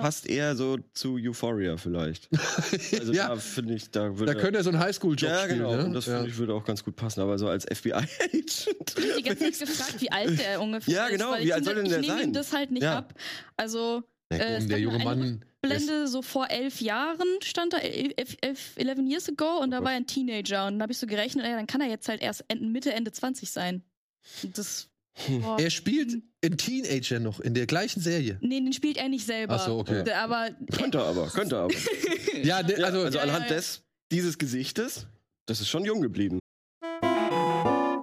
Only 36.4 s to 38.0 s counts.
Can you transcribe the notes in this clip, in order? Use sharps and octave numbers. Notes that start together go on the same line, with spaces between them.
E4
C4 E4 F4
A3 D#5 G5 G#5
D3 F3 B4 G#5
E3 F#4
B3 C#4 F4 D5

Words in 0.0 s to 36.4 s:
passt eher so zu Euphoria vielleicht. Also ja. da finde ich, da würde Da könnte er so einen Highschool-Job ja, spielen. genau. Ne? Und das ja. finde ich würde auch ganz gut passen. Aber so als FBI-Agent. Ich hab die ganze Zeit gefragt, wie alt der ungefähr Ja, ist. genau, weil wie ich alt soll denn der Ich nehme sein? ihm das halt nicht Ja. ab. Also, Ja, äh, der junge Mann. Blende so vor elf Jahren stand da, elf, elf, 11 years ago, und da Oh war er ein Teenager. Und dann habe ich so gerechnet, ey, dann kann er jetzt halt erst Mitte, Ende 20 sein. Und das. Boah. Er spielt in Teenager noch in der gleichen Serie. Nee, den spielt er nicht selber. Ach so, okay. Aber Könnte aber, könnte aber. Ja, ne, Ja, also, also, ja, anhand ja. des, dieses Gesichtes, das ist schon jung geblieben.